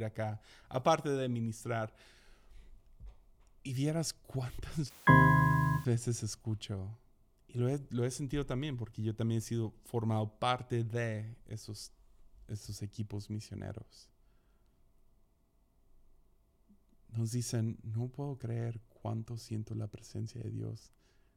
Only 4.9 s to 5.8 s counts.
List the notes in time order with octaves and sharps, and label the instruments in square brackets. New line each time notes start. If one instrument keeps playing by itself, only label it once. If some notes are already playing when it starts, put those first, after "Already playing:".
[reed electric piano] D#2 C3 D#3 B5 C6 G#6